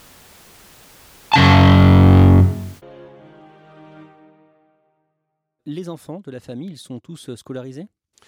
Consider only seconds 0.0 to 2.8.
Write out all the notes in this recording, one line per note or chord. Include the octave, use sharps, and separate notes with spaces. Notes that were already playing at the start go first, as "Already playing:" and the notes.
F#2 C#3 A5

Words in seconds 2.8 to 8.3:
Les enfants de la famille, ils sont tous scolarisés?